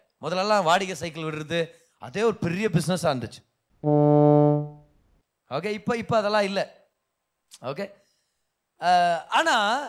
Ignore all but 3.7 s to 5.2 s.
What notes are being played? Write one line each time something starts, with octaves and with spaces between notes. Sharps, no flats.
D3